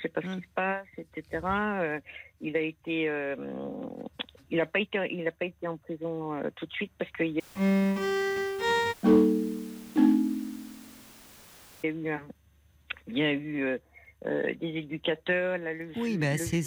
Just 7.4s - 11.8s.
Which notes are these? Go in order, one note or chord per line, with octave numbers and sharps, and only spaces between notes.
G3
G4
A#4
G3 A#3 D#4 A4
A3 C4 D4 D#4